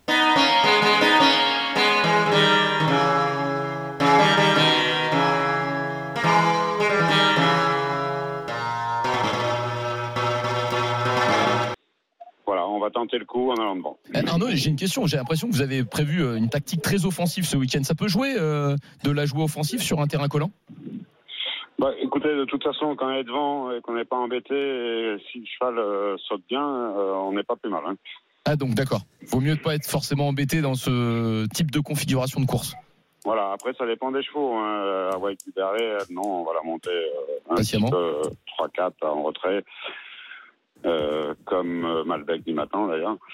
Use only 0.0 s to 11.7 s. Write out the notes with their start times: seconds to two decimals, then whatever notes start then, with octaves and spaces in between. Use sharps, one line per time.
0.08 B3 D#4
0.36 A#3 C#4
0.64 G#3 B3
0.82 G#3 B3
1.01 B3 D#4
1.20 A#3 C#4
1.75 G#3 B3
2.04 E3 G#3
2.26 E3
2.32 D#3 G3
2.80 D#3
2.88 C#3 E3
4.00 C#3 E3
4.19 D#3 G3
4.37 D#3 G3
4.56 B2 D#3
5.12 C#3 E3
6.16 A#3
6.24 E3 G#3
6.80 G#3
6.89 G3
6.99 E3
7.08 D#3 G3
7.36 C#3 E3
8.48 A#2
9.04 B2
9.14 A#2
9.23 G#2
9.33 A#2
10.16 A#2
10.44 A#2
10.72 A#2
11.05 B2
11.17 A#2
11.28 G#2
11.41 B2
11.47 A#2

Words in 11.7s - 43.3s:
Voilà, on va tenter le coup en allant devant. Eh, Arnaud, j'ai une question. J'ai l'impression que vous avez prévu euh, une tactique très offensive ce week-end. Ça peut jouer euh, de la jouer offensive sur un terrain collant? Bah, écoutez, de toute façon, quand on est devant et qu'on n'est pas embêté, et si le cheval euh, saute bien, euh, on n'est pas plus mal. Hein. Ah donc d'accord. Vaut mieux ne pas être forcément embêté dans ce type de configuration de course. Voilà, après ça dépend des chevaux. Hein. À White Libéré, non, on va la monter euh, un Patiemment. peu, 3-4 en retrait, euh, comme euh, Malbec du matin d'ailleurs.